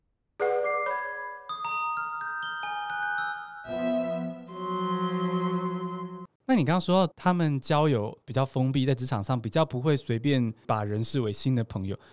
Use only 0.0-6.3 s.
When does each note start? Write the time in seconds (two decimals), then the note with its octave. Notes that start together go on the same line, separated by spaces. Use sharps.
0.40 G#4 B4 D5 F#5
0.63 D5 D6 C7
0.86 C#5 B5 G#6
1.49 D#6
1.65 A#5
1.97 F6
2.21 G6
2.43 G7
2.63 G#5
2.90 F#6
3.03 G6
3.18 E6
3.66 F3 B3 E5
4.53 F3 F#3 C6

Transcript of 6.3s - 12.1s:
那你刚刚说到他们交友比较封闭，在职场上比较不会随便把人视为新的朋友。